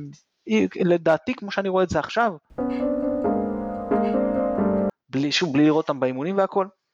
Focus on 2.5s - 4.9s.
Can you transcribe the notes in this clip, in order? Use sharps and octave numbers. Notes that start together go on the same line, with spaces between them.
B3 C#4
C4 D4
C4 D4
G#3 A#3
G#3 A#3
C4 D4
C4 D4
G3 A3